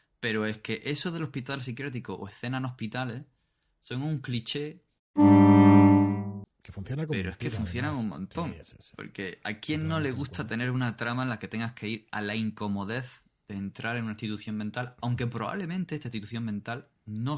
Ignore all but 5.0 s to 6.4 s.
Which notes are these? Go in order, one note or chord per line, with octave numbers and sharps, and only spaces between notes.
G#2 G3 D4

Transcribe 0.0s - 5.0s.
Pero es que eso del hospital psiquiátrico o escena en hospitales son un cliché,